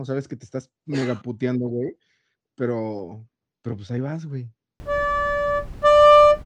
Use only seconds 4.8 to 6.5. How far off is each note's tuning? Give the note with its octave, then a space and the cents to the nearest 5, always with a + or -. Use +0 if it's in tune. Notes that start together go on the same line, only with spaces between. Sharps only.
D5 -25
D5 +15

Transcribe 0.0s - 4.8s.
Sabes que te estás mega puteando, güey, pero, pero pues ahí vas, güey.